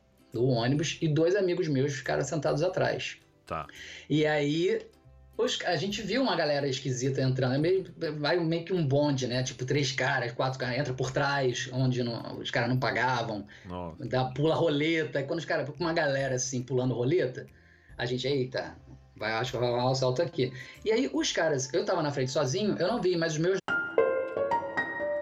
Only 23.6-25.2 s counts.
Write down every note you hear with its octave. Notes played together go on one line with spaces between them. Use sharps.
F6
C5
C#5
A#5
A#6
D5